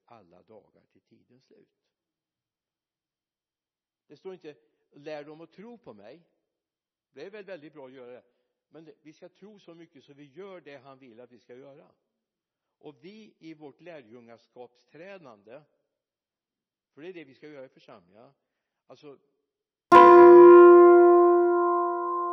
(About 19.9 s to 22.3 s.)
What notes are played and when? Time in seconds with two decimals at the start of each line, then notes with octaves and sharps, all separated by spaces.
19.92 F4 B4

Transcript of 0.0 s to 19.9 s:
alla dagar till tidens slut. Det står inte lär dem att tro på mig. Det är väl väldigt bra att göra det. Men vi ska tro så mycket så vi gör det han vill att vi ska göra. Och vi i vårt lärjungaskapstränande för det är det vi ska göra i församlingarna alltså